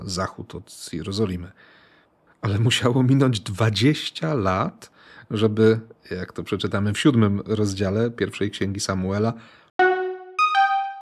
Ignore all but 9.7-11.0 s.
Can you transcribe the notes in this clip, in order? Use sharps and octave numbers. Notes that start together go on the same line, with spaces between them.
F#4
D#6
G5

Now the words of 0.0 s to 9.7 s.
zachód od Jerozolimy. Ale musiało minąć 20 lat, żeby, jak to przeczytamy w siódmym rozdziale pierwszej księgi Samuela,